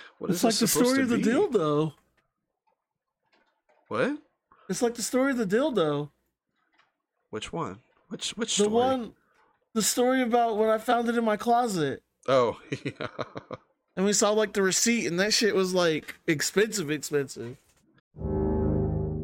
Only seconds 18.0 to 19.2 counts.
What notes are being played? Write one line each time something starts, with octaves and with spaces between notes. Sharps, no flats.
G#1 D#2